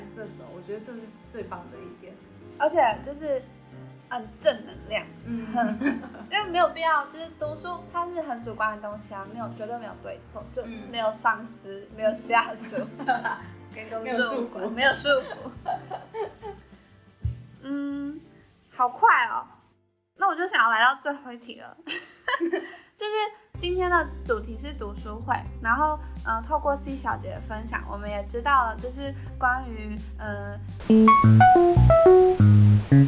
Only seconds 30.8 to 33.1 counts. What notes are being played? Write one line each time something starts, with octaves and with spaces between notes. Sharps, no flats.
A3
C#6
A2
F#5
F4
B1
E5
F#4
G#2
C#3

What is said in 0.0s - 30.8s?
这时候我觉得这是最棒的一点。而且就是很正能量，嗯，因为没有必要，就是读书它是很主观的东西啊，没有绝对没有对错，就嗯。没有上司，没有下属，跟工没有束作无关缚没有束缚。嗯，好快哦，那我就想要来到最后一题了，就是 今天的主题是读书会，然后呃，透过 C 小姐的分享，我们也知道了，就是关于呃，